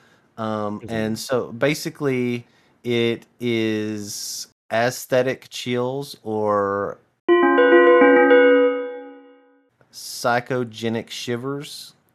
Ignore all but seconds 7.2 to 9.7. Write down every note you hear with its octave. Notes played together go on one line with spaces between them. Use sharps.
F4
C#4
B4
F4
B4
C#4
C#4
B4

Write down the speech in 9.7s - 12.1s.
psychogenic shivers,